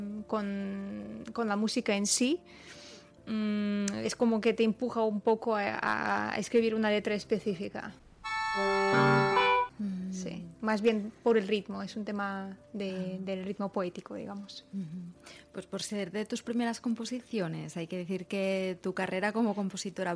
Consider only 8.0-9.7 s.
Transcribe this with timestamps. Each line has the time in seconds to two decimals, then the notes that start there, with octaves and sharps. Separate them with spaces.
8.25 A5 C#6 E6
8.55 G3
8.93 C#3 A#3
9.32 G4 B4